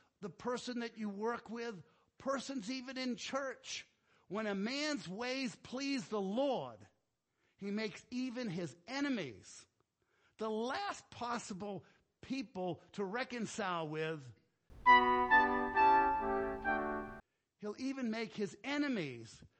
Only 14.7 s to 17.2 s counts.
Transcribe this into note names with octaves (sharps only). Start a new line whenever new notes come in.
B3 F#4 B5
B3 D4 G4 A5
C#4 E4 G4 A5
A3 C#4 G4
A3 D4 F#4 G5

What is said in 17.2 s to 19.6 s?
he'll even make his enemies